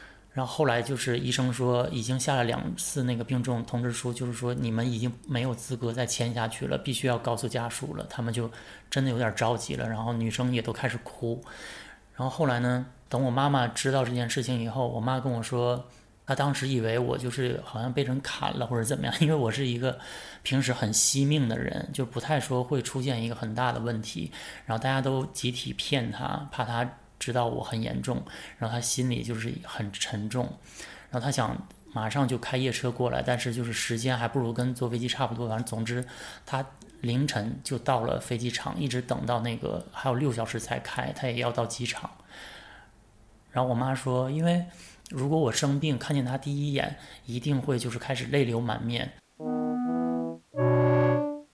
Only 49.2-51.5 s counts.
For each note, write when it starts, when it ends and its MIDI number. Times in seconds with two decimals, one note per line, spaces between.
49.40 49.72 51
49.40 50.33 59
49.86 50.31 52
50.57 51.15 47
50.57 51.39 62
50.57 51.21 73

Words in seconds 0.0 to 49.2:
然后后来就是医生说已经下了两次那个病重通知书，就是说你们已经没有资格再签下去了，必须要告诉家属了。他们就真的有点着急了，然后女生也都开始哭。然后后来呢，等我妈妈知道这件事情以后，我妈跟我说，她当时以为我就是好像被人砍了或者怎么样， 因为我是一个平时很惜命的人，就不太说会出现一个很大的问题。然后大家都集体骗她，怕她知道我很严重，然后她心里就是很沉重，然后她想。马上就开夜车过来，但是就是时间还不如跟坐飞机差不多。反正总之，她凌晨就到了飞机场，一直等到那个还有六小时才开，她也要到机场。然后我妈说，因为如果我生病看见她第一眼，一定会就是开始泪流满面，